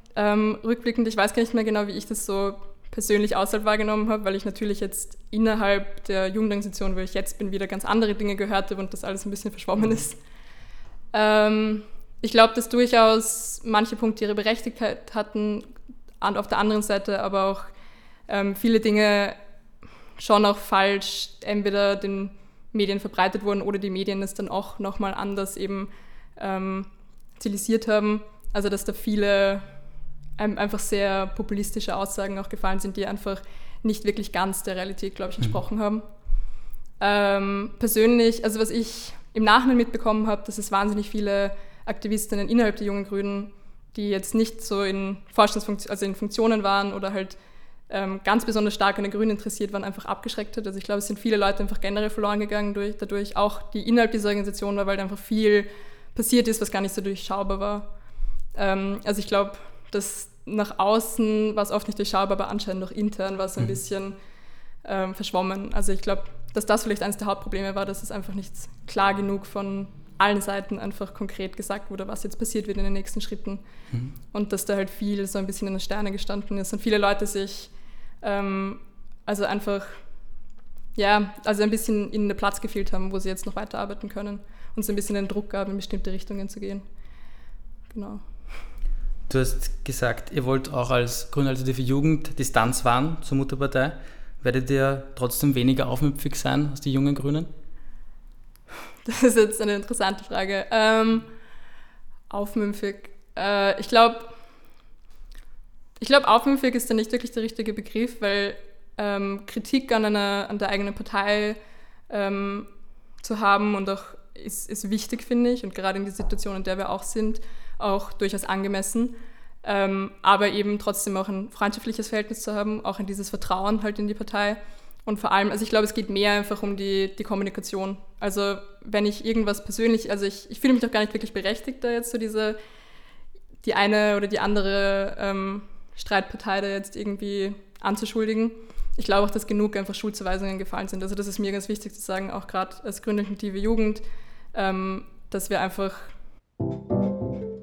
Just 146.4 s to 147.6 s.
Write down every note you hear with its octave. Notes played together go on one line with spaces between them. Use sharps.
C2 C3 E3 G3
C2 B2 G3 D5
C5
C2 B2 G3
A4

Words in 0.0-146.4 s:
ähm, rückblickend, ich weiß gar nicht mehr genau, wie ich das so persönlich außerhalb wahrgenommen habe, weil ich natürlich jetzt innerhalb der Jugendorganisation, wo ich jetzt bin, wieder ganz andere Dinge gehört habe und das alles ein bisschen verschwommen ist. Ähm, ich glaube, dass durchaus manche Punkte ihre Berechtigkeit hatten, auf der anderen Seite aber auch ähm, viele Dinge schon auch falsch entweder den Medien verbreitet wurden oder die Medien es dann auch nochmal anders eben ähm, stilisiert haben. Also dass da viele einfach sehr populistische Aussagen auch gefallen sind, die einfach nicht wirklich ganz der Realität, glaube ich, mhm. entsprochen mhm. haben. Ähm, persönlich, also was ich im Nachhinein mitbekommen habe, dass es wahnsinnig viele Aktivistinnen innerhalb der Jungen Grünen, die jetzt nicht so in Forschungsfunktionen, also in Funktionen waren oder halt ähm, ganz besonders stark an den Grünen interessiert waren, einfach abgeschreckt hat. Also ich glaube, es sind viele Leute einfach generell verloren gegangen durch, dadurch, auch die innerhalb dieser Organisation war, weil einfach viel passiert ist, was gar nicht so durchschaubar war. Ähm, also ich glaube, dass nach außen war es oft nicht durchschaubar, aber anscheinend auch intern war es ein mhm. bisschen ähm, verschwommen. Also ich glaube, dass das vielleicht eines der Hauptprobleme war, dass es einfach nicht klar genug von allen Seiten einfach konkret gesagt wurde, was jetzt passiert wird in den nächsten Schritten. Mhm. Und dass da halt viel so ein bisschen in den Sternen gestanden ist und viele Leute sich ähm, also einfach, ja, also ein bisschen ihnen den Platz gefehlt haben, wo sie jetzt noch weiterarbeiten können und so ein bisschen den Druck gab, in bestimmte Richtungen zu gehen. Genau. Du hast gesagt, ihr wollt auch als Grüne Alternative Jugend Distanz wahren zur Mutterpartei. Werdet ihr trotzdem weniger aufmüpfig sein als die jungen Grünen? Das ist jetzt eine interessante Frage. Ähm, aufmüpfig. Äh, ich glaube, ich glaube, aufmüpfig ist da nicht wirklich der richtige Begriff, weil ähm, Kritik an, einer, an der eigenen Partei ähm, zu haben und auch ist, ist wichtig, finde ich, und gerade in der Situation, in der wir auch sind, auch durchaus angemessen. Ähm, aber eben trotzdem auch ein freundschaftliches Verhältnis zu haben, auch in dieses Vertrauen halt in die Partei. Und vor allem, also ich glaube, es geht mehr einfach um die, die Kommunikation. Also wenn ich irgendwas persönlich, also ich, ich fühle mich doch gar nicht wirklich berechtigt, da jetzt so diese, die eine oder die andere ähm, Streitpartei da jetzt irgendwie anzuschuldigen. Ich glaube auch, dass genug einfach Schulzuweisungen gefallen sind. Also das ist mir ganz wichtig zu sagen, auch gerade als gründliche Jugend, ähm, dass wir einfach